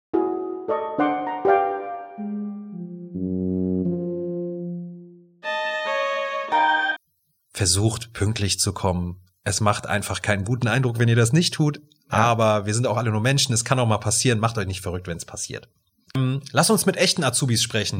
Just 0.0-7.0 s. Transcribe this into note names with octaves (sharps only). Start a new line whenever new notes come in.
E4 F#4 G#4
A4 D5 D#5 C#6
D4 C5 F#5 C6 D6
A#5
G4 B4 D5 F5 G5
G#3
F3
F#2
F3
D#5 A5
C#5
D#4 A#4 F5 G5 B5 A6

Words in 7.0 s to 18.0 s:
versucht pünktlich zu kommen. Es macht einfach keinen guten Eindruck, wenn ihr das nicht tut. Aber wir sind auch alle nur Menschen. Es kann auch mal passieren. Macht euch nicht verrückt, wenn es passiert. Ähm, Lass uns mit echten Azubis sprechen.